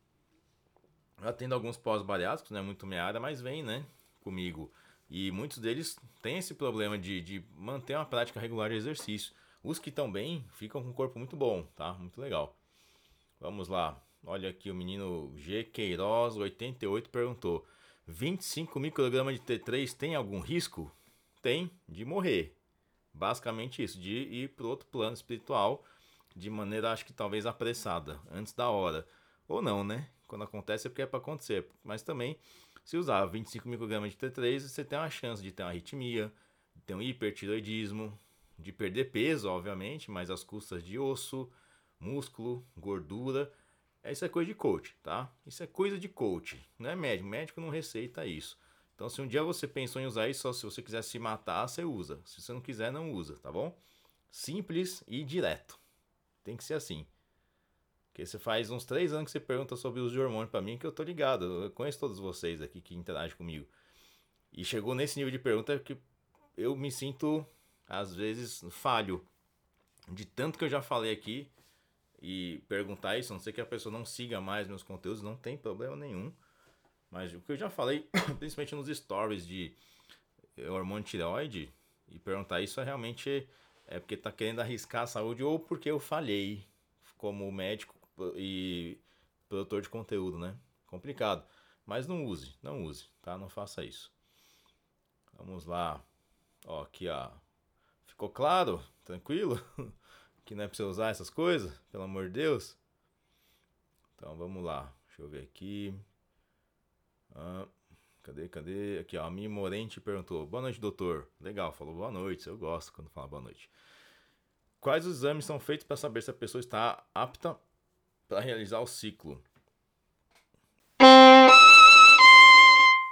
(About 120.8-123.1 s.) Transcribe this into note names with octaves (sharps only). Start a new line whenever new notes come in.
C4
E6
C6